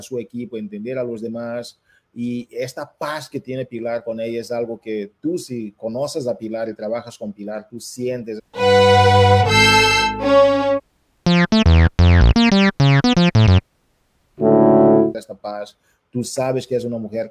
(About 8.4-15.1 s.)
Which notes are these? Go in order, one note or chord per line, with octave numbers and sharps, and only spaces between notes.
G2 B4 F#5
G#1 A4 E6 G6 C7
C#4
F3
A3
E2
F2
A#1
A#3
G3
C#3
B3
F3
A2
F#2
C#2 A2 D3 E4 F#4